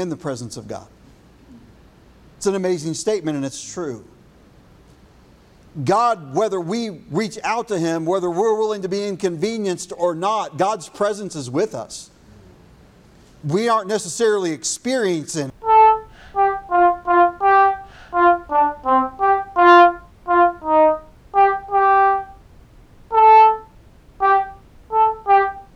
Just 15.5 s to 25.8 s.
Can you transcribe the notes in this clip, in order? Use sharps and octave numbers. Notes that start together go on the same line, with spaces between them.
A4
G4
F4
F4
G4
F4
D4
C4
G4
F4
F4
D#4
G4
G4
A4
G4
A4
G4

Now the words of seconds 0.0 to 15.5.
in the presence of God. It's an amazing statement, and it's true. God, whether we reach out to Him, whether we're willing to be inconvenienced or not, God's presence is with us. We aren't necessarily experiencing